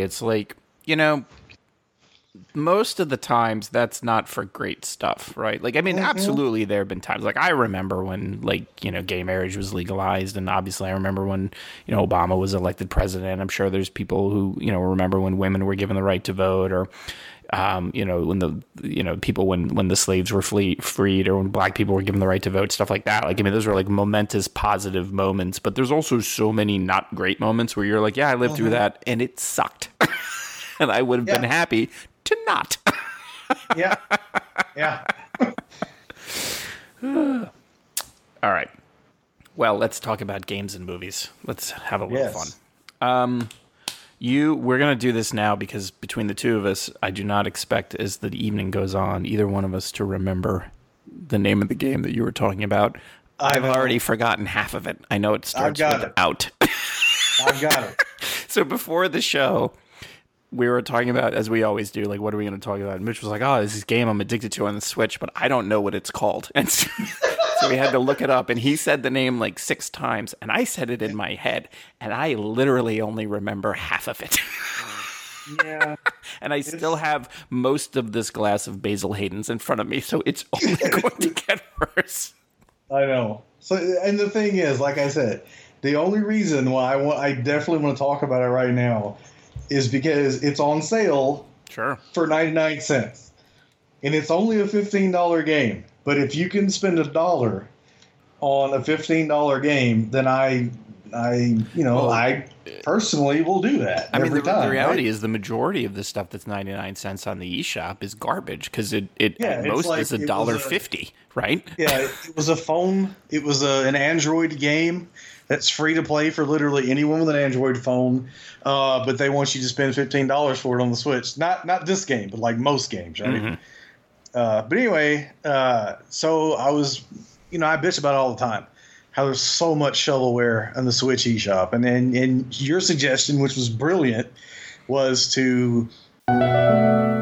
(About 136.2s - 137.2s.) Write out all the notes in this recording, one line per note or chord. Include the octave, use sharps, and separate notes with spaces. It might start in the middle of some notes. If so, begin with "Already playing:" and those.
B2 F#5
E5
D5
A3 E5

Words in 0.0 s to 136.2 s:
It's like, you know, most of the times that's not for great stuff, right? Like, I mean, mm-hmm. absolutely, there have been times. Like, I remember when, like, you know, gay marriage was legalized, and obviously, I remember when, you know, Obama was elected president. I'm sure there's people who, you know, remember when women were given the right to vote, or, um, you know, when the, you know, people when when the slaves were flee, freed, or when black people were given the right to vote, stuff like that. Like, I mean, those are like momentous, positive moments. But there's also so many not great moments where you're like, yeah, I lived through that, and it sucked, and I would have been happy to not. yeah. Yeah. All right. Well, let's talk about games and movies. Let's have a little Yes. fun. Um, you, we're gonna do this now because between the two of us, I do not expect as the evening goes on, either one of us to remember the name of the game that you were talking about. I've already forgotten half of it. I know it starts with it. out. I've got it. so before the show, we were talking about, as we always do, like, what are we going to talk about? And Mitch was like, oh, this is a game I'm addicted to on the Switch, but I don't know what it's called. And so, so we had to look it up. And he said the name like six times, and I said it in my head, and I literally only remember half of it. Yeah. and I still have most of this glass of Basil Hayden's in front of me, so it's only going to get worse. I know. So, and the thing is, like I said, the only reason why I want, I definitely want to talk about it right now, is because it's on sale Sure. for ninety nine cents, and it's only a fifteen dollar game. But if you can spend a dollar on a fifteen dollar game, then I, I, you know, Well, I personally will do that. I mean, the, time, the reality right? is the majority of the stuff that's 99 cents on the eShop is garbage because it, it Yeah, at it's most like is a dollar fifty, right? yeah, it was a phone. It was a, an Android game that's free to play for literally anyone with an Android phone. Uh, but they want you to spend fifteen dollars for it on the Switch. Not not this game, but like most games, right? Mhm. Uh, but anyway, uh, so I was, you know, I bitch about it all the time. How there's so much shovelware on the Switch eShop, and then and your suggestion, which was brilliant, was to